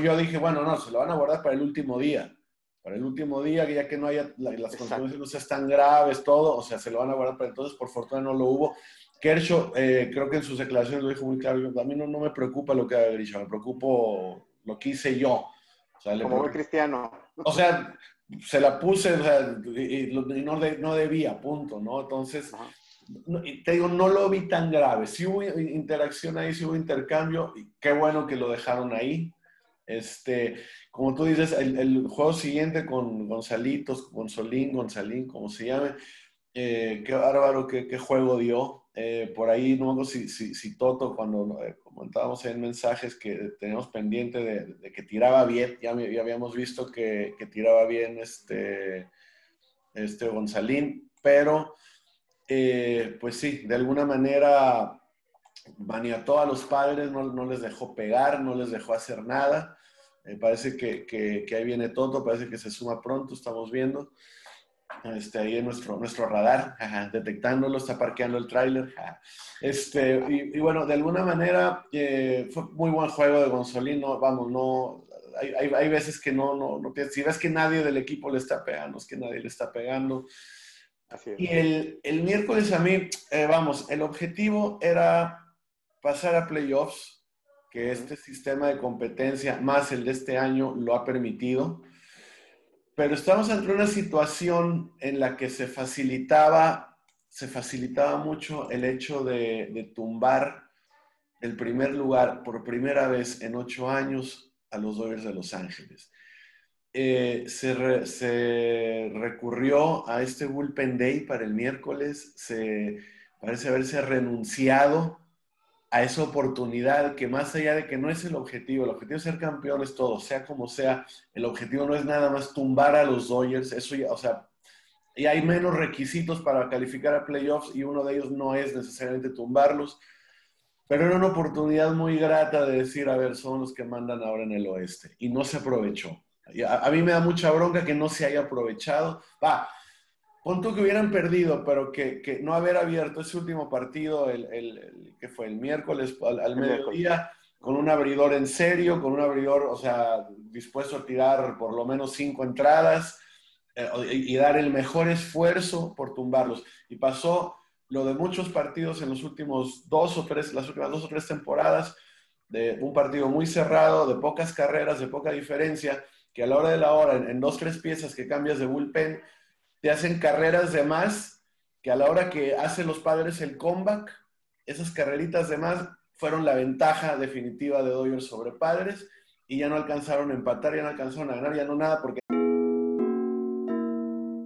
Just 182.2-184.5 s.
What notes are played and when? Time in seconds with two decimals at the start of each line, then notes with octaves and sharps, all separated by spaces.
182.30 B3 E4 G#4
182.99 A#3 C#4 F#4
183.68 A#3 E4 A#4 E5